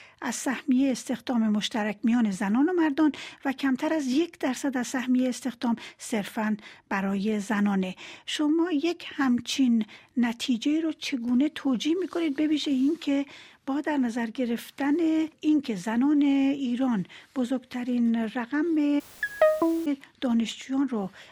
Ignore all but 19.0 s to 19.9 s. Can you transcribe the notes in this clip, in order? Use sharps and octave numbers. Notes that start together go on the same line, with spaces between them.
G#6
D#5
E4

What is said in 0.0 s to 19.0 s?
از سهمیه استخدام مشترک میان زنان و مردان و کمتر از یک درصد از سهمیه استخدام صرفا برای زنانه. شما یک همچین نتیجه رو چگونه توجیه می‌کنید ببیشه این که با در نظر گرفتن اینکه زنان ایران بزرگترین رقم